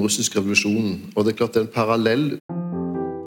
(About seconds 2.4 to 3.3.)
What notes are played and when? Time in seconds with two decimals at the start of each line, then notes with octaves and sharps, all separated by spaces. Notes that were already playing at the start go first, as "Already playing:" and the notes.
2.49 F3
2.72 F2 G4
2.94 E3 G4